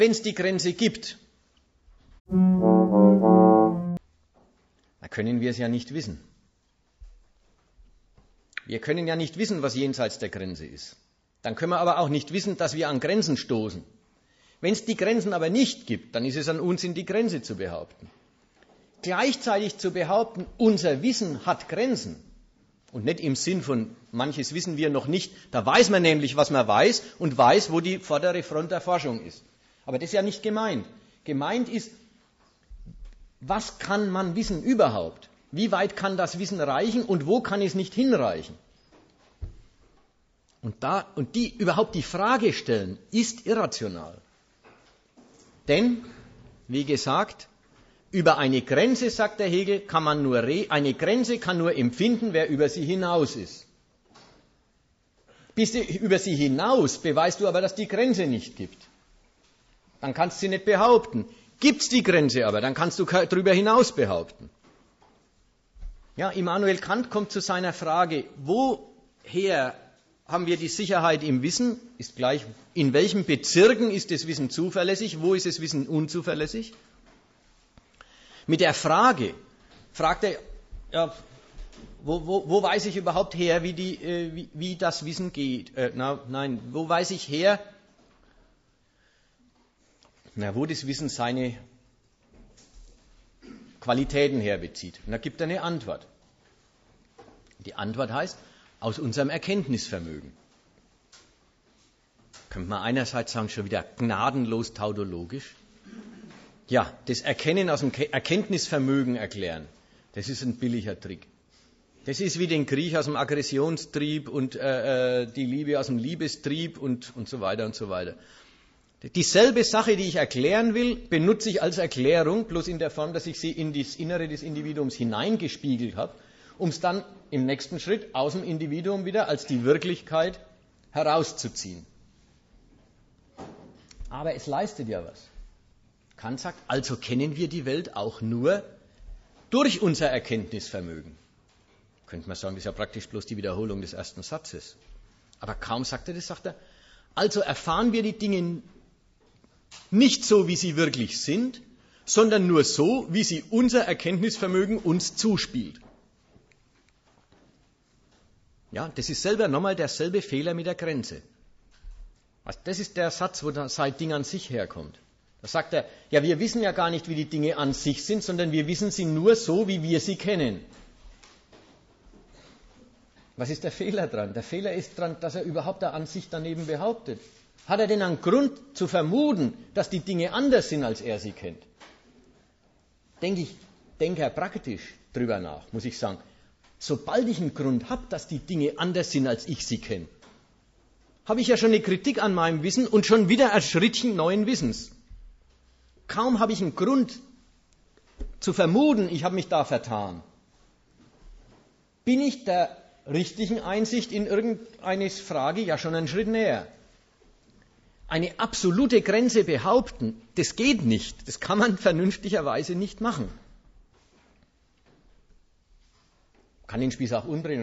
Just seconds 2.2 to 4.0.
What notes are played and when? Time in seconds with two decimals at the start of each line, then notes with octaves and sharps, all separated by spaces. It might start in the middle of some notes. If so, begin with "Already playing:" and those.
2.29 F#3
2.59 A2 F#3
2.90 G#2 G3
3.22 A2 F#3
3.52 F3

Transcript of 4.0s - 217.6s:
dann können wir es ja nicht wissen. Wir können ja nicht wissen, was jenseits der Grenze ist. Dann können wir aber auch nicht wissen, dass wir an Grenzen stoßen. Wenn es die Grenzen aber nicht gibt, dann ist es an uns, in die Grenze zu behaupten. Gleichzeitig zu behaupten, unser Wissen hat Grenzen, und nicht im Sinn von, manches wissen wir noch nicht. Da weiß man nämlich, was man weiß und weiß, wo die vordere Front der Forschung ist. Aber das ist ja nicht gemeint. Gemeint ist, was kann man wissen überhaupt? Wie weit kann das Wissen reichen und wo kann es nicht hinreichen? Und, da, und die überhaupt die Frage stellen, ist irrational. Denn, wie gesagt, über eine Grenze, sagt der Hegel, kann man nur re eine Grenze kann nur empfinden, wer über sie hinaus ist. Bist du über sie hinaus, beweist du aber, dass die Grenze nicht gibt. Dann kannst du sie nicht behaupten. Gibt's die Grenze aber, dann kannst du darüber hinaus behaupten. Ja, Immanuel Kant kommt zu seiner Frage, woher haben wir die Sicherheit im Wissen? Ist gleich, in welchen Bezirken ist das Wissen zuverlässig? Wo ist das Wissen unzuverlässig? Mit der Frage fragt er, ja, wo, wo, wo weiß ich überhaupt her, wie, die, äh, wie, wie das Wissen geht? Äh, na, nein, wo weiß ich her, na, wo das Wissen seine Qualitäten herbezieht? Und da gibt er eine Antwort. Die Antwort heißt, aus unserem Erkenntnisvermögen. Könnte man einerseits sagen, schon wieder gnadenlos tautologisch ja, das Erkennen aus dem Erkenntnisvermögen erklären, das ist ein billiger Trick. Das ist wie den Krieg aus dem Aggressionstrieb und äh, äh, die Liebe aus dem Liebestrieb und, und so weiter und so weiter. Dieselbe Sache, die ich erklären will, benutze ich als Erklärung, bloß in der Form, dass ich sie in das Innere des Individuums hineingespiegelt habe, um es dann im nächsten Schritt aus dem Individuum wieder als die Wirklichkeit herauszuziehen. Aber es leistet ja was. Kant sagt, also kennen wir die Welt auch nur durch unser Erkenntnisvermögen. Könnte man sagen, das ist ja praktisch bloß die Wiederholung des ersten Satzes. Aber kaum sagt er das, sagt er, also erfahren wir die Dinge nicht so, wie sie wirklich sind, sondern nur so, wie sie unser Erkenntnisvermögen uns zuspielt. Ja, das ist selber nochmal derselbe Fehler mit der Grenze. Das ist der Satz, wo sein Ding an sich herkommt. Da sagt er, ja, wir wissen ja gar nicht, wie die Dinge an sich sind, sondern wir wissen sie nur so, wie wir sie kennen. Was ist der Fehler dran? Der Fehler ist dran, dass er überhaupt eine Ansicht daneben behauptet. Hat er denn einen Grund zu vermuten, dass die Dinge anders sind, als er sie kennt? Denke ich, denke er praktisch drüber nach, muss ich sagen. Sobald ich einen Grund habe, dass die Dinge anders sind, als ich sie kenne, habe ich ja schon eine Kritik an meinem Wissen und schon wieder ein Schrittchen neuen Wissens. Kaum habe ich einen Grund zu vermuten, ich habe mich da vertan, bin ich der richtigen Einsicht in irgendeine Frage ja schon einen Schritt näher eine absolute Grenze behaupten, das geht nicht. Das kann man vernünftigerweise nicht machen. Kann den Spieß auch umdrehen